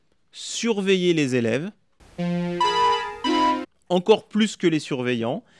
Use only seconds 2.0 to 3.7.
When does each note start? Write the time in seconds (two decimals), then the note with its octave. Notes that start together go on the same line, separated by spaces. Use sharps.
2.18 F3
2.60 G#4 A#4 A5 B5
3.24 C4 D#4 F4 B5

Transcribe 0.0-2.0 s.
surveiller les élèves,